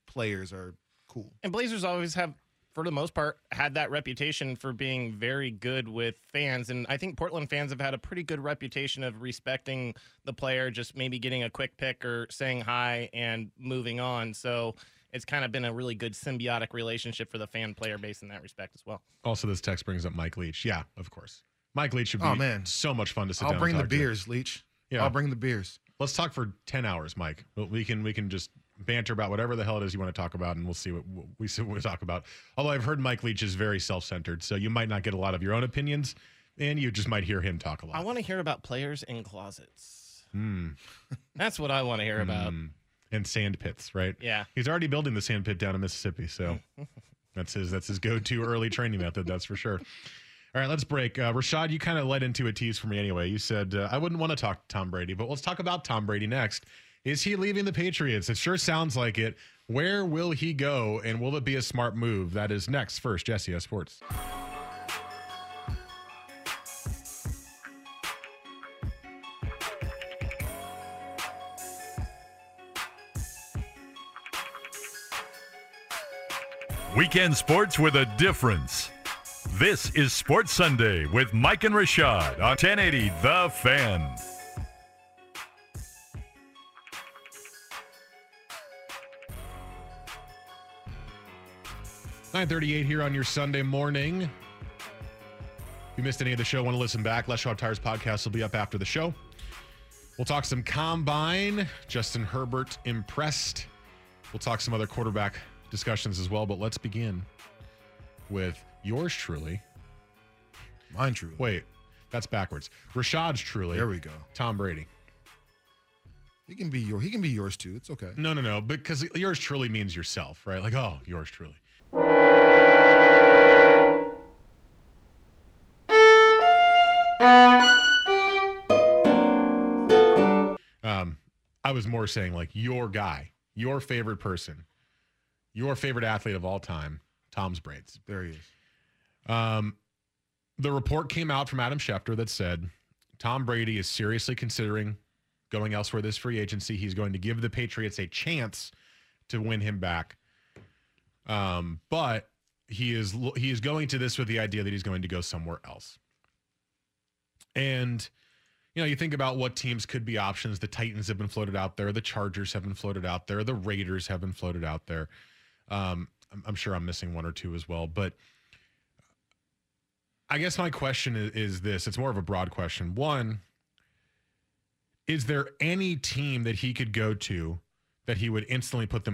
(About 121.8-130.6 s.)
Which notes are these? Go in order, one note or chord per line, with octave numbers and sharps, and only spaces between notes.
D#3 E3 C#4 D4 A#4 B4
A4
F5
B3
F#6
G4
F4 B4 D#5
F#3 A#3 C4 D4 A#4
B3 F4 F#4 A4
F#3 G3 D4 A4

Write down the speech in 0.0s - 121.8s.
players are cool. And Blazers always have, for the most part, had that reputation for being very good with fans. And I think Portland fans have had a pretty good reputation of respecting the player, just maybe getting a quick pick or saying hi and moving on. So it's kind of been a really good symbiotic relationship for the fan player base in that respect as well. also this text brings up Mike Leach. Yeah, of course. Mike Leach should oh, be Oh, man. so much fun to sit down. I'll bring and the talk to. beers, Leach. Yeah. I'll bring the beers. Let's talk for ten hours, Mike. We can we can just banter about whatever the hell it is you want to talk about, and we'll see what we see what we talk about. Although I've heard Mike Leach is very self centered, so you might not get a lot of your own opinions, and you just might hear him talk a lot. I want to hear about players in closets. Hmm. That's what I want to hear about. Mm. And sand pits, right? Yeah. He's already building the sand pit down in Mississippi, so that's his that's his go to early training method. That's for sure. All right, let's break. Uh, Rashad, you kind of led into a tease for me anyway. You said uh, I wouldn't want to talk to Tom Brady, but let's talk about Tom Brady next. Is he leaving the Patriots? It sure sounds like it. Where will he go, and will it be a smart move? That is next. First, Jesse S. Sports. Weekend sports with a difference. This is Sports Sunday with Mike and Rashad on 1080 The Fan. 938 here on your Sunday morning. If you missed any of the show, want to listen back, Les Schwab Tires podcast will be up after the show. We'll talk some combine. Justin Herbert impressed. We'll talk some other quarterback discussions as well, but let's begin with yours truly. Mine truly. Wait, that's backwards. Rashad's truly. There we go. Tom Brady. He can be your. He can be yours too. It's okay. No, no, no. Because yours truly means yourself, right? Like, oh, yours truly.